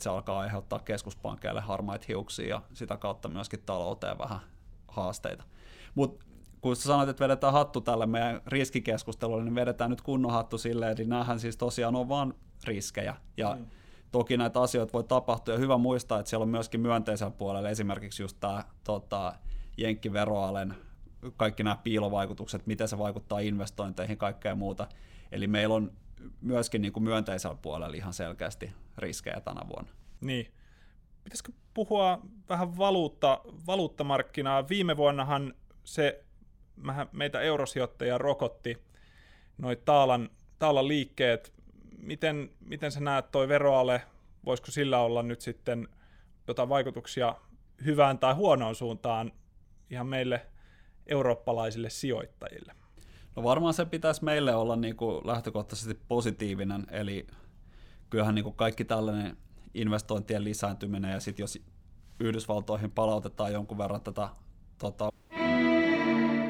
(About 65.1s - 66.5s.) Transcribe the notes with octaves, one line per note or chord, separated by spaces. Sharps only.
F#2 E3 B3 E4
D3 A#3 D4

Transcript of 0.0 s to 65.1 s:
se alkaa aiheuttaa keskuspankkeille harmaita hiuksia ja sitä kautta myöskin talouteen vähän haasteita. Mutta kun sä sanoit, että vedetään hattu tälle meidän riskikeskustelulle, niin vedetään nyt kunnon hattu silleen, eli näähän siis tosiaan on vaan riskejä. Ja mm toki näitä asioita voi tapahtua, ja hyvä muistaa, että siellä on myöskin myönteisellä puolella esimerkiksi just tämä tota, jenkkiveroalen, kaikki nämä piilovaikutukset, miten se vaikuttaa investointeihin, kaikkea muuta. Eli meillä on myöskin niin kuin myönteisellä puolella ihan selkeästi riskejä tänä vuonna. Niin. Pitäisikö puhua vähän valuutta, valuuttamarkkinaa? Viime vuonnahan se meitä eurosijoittajia rokotti noin taalan, taalan liikkeet miten, miten sä näet toi veroale, voisiko sillä olla nyt sitten jotain vaikutuksia hyvään tai huonoon suuntaan ihan meille eurooppalaisille sijoittajille? No varmaan se pitäisi meille olla niin kuin lähtökohtaisesti positiivinen, eli kyllähän niin kuin kaikki tällainen investointien lisääntyminen ja sitten jos Yhdysvaltoihin palautetaan jonkun verran tätä tota,